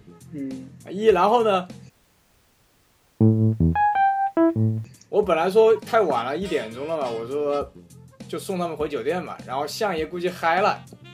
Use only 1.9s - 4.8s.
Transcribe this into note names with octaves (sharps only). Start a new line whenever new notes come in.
A2
E2
G#5
G5
E4
A2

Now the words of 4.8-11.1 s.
我本来说太晚了，一点钟了嘛，我说就送他们回酒店嘛。然后相爷估计嗨了，